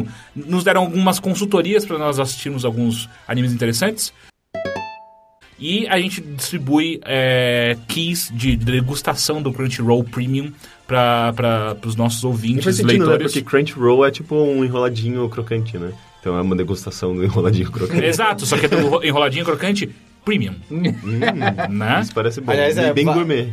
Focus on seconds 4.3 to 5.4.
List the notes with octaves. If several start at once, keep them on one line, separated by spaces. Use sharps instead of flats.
E5
C#5
A5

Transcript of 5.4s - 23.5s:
E a gente distribui é, keys de degustação do Crunchyroll Premium para os nossos ouvintes, faz sentido, né? leitores. Porque Crunchyroll é tipo um enroladinho crocante, né? Então é uma degustação do enroladinho crocante. Exato, só que é do enroladinho crocante premium. né? Isso parece bom. Aliás, é, bem gourmet.